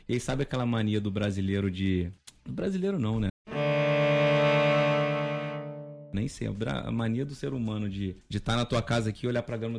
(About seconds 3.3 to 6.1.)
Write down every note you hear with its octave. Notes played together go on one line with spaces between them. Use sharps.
D3 D#3 A3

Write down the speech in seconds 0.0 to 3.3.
E aí sabe aquela mania do brasileiro brasileiro de brasileiro não, né?